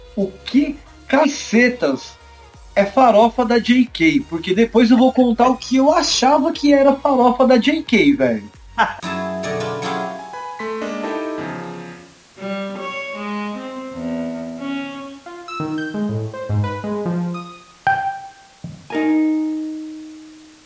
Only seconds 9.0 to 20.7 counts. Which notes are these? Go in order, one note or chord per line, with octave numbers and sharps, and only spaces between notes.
F#2 E4 G#4 A5
B2 D3 D5 D#5 G#5
D4 F4 B4
F#3 C#4 E4 F4 G4 G#4
G#5
B4 G#5 B5
A3 C6 B6
G#3 A#3 D4 D#5
D#4 E4 G4 A4 D#5 A5
E2 C#3 F3
G3
C#5
G#3
C4
E2
C#4
F4
E6
D#3
G6
G#3
A2
C5
G#2
B4
G#3
F3
D#6
G5
D#4 A#4 G#5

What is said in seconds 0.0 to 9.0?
O que cacetas é farofa da JK? Porque depois eu vou contar o que eu achava que era farofa da JK, velho.